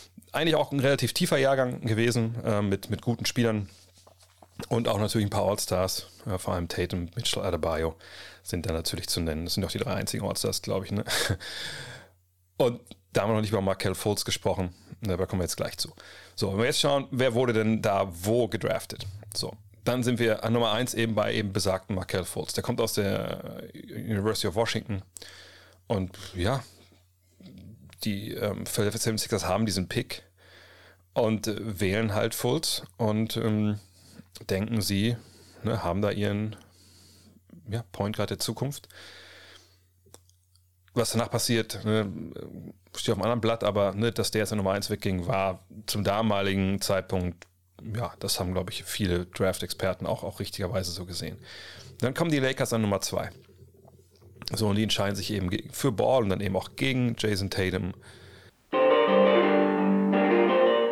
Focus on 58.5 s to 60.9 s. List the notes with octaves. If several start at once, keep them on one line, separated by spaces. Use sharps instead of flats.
D3 G4 C5
A#4 D5
G3 G4 C5
A#4 D5
F4
D3 D4 G4
G3
A#3 D4 G4
G4
F4 A#4
A#3 G4 C5
A#4 D5